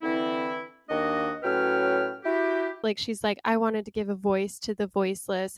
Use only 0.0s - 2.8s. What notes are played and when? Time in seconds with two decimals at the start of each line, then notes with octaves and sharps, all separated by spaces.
0.03 D3 E3 C4 E4
0.89 D#2 D#3 A#3 D4 F#4 D#5
1.43 A2 F#3 C#4 B4 G5 F6
2.24 E4 F#4 G4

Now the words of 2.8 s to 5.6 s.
Like she's like, I wanted to give a voice to the voiceless